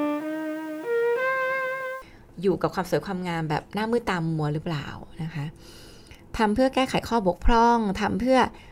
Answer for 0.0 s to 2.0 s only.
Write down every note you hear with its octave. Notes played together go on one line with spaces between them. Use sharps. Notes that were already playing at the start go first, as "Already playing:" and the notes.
Already playing: D4
D#4
A#4
C5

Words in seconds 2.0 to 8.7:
อยู่กับความสวยความงามแบบหน้ามือตามมัวหรือเปล่านะคะทำเพื่อแก้ไขข้อบกพร่องทำเพื่อ